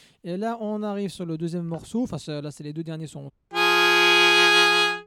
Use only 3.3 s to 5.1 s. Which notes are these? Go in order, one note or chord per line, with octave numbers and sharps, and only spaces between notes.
F3 G#4